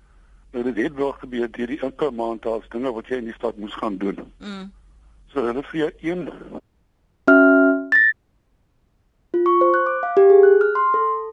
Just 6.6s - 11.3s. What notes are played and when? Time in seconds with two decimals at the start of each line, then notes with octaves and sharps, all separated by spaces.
7.28 C#4 F#4 E5 F6
7.92 A6 A#6
9.34 F4
9.46 C#6
9.61 C5
9.74 F#6
9.86 D6
10.03 F5
10.17 G4
10.30 G#4
10.43 F#6
10.61 F6
10.75 C6
10.94 A4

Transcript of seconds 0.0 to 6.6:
Nou dit het wel gebeur hierdie elke maand as dinge wat jy in die stad moes gaan doen. Mm. So hulle vir jou een